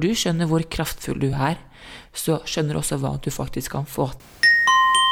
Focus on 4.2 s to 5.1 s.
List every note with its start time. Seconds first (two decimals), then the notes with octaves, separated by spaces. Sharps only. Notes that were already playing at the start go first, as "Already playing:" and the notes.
4.43 A#6
4.67 C6
4.95 G7